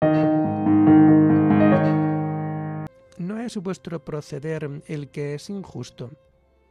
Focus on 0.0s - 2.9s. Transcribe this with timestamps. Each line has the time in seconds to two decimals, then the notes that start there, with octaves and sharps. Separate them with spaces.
0.02 D#3 D#5
0.23 D#3
0.44 G#2
0.66 G#2
0.87 D#3
1.08 D#3
1.30 G#2
1.50 G#2
1.60 D#5
1.72 D#3 C#5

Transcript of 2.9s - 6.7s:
no es vuestro proceder el que es injusto?